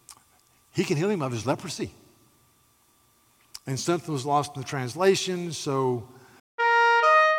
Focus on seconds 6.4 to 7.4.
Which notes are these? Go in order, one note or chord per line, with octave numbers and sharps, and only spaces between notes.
A#4
D#5